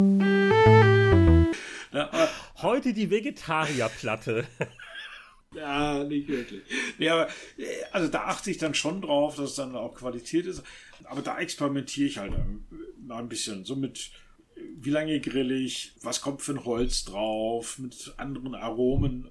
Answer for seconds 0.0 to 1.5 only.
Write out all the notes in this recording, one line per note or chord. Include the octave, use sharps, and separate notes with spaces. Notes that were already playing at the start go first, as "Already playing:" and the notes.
Already playing: G3
G4
A2 A4
A2
G4
F#2 E4
E2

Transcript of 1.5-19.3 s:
Ja, Heute die Vegetarierplatte. Ja, nicht wirklich. Nee, aber, äh, also da achte ich dann schon drauf, dass es dann auch Qualität ist. Aber da experimentiere ich halt mal ein bisschen. So mit, wie lange grill ich, was kommt für ein Holz drauf, mit anderen Aromen.